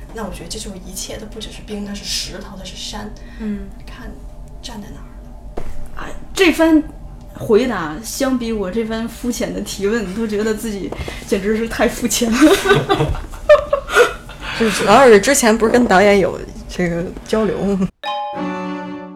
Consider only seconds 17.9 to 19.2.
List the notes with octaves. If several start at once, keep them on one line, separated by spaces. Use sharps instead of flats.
D5 G#5 C6
F#3 D4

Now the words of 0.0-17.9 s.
那我觉得这就是一切，它不只是冰，它是石头，它是山。嗯，看站在哪儿了。啊，这番回答相比我这番肤浅的提问，都觉得自己简直是太肤浅了。就主要是之前不是跟导演有这个交流吗？